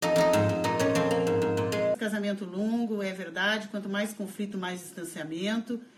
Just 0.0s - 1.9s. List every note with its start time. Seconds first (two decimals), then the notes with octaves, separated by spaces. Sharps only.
0.02 F2 D#4 D#5
0.16 F2 D#4 D#5
0.33 G#2
0.49 G#2
0.64 A#2 D#4 D#5
0.79 A#2 C#4 C#5
0.95 F2 C4 C5
1.11 A#3
1.27 G#2
1.42 G#2
1.57 A#2
1.72 G#3